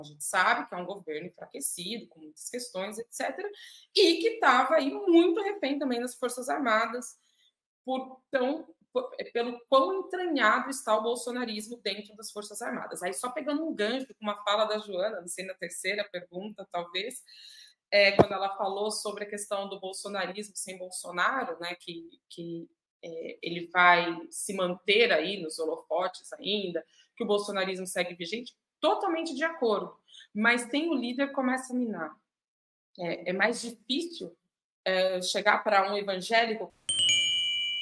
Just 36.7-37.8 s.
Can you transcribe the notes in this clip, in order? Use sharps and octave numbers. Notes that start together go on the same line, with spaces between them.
G7
F#7
D7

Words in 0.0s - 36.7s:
gente sabe que é um governo enfraquecido, com muitas questões, etc., e que estava aí muito refém também das Forças Armadas, por tão, por, pelo quão entranhado está o bolsonarismo dentro das Forças Armadas. Aí, só pegando um gancho com uma fala da Joana, não sei na terceira pergunta, talvez, é, quando ela falou sobre a questão do bolsonarismo sem Bolsonaro, né, que, que é, ele vai se manter aí nos holofotes ainda, que o bolsonarismo segue vigente, totalmente de acordo. Mas tem o líder começa a minar. É, é mais difícil é, chegar para um evangélico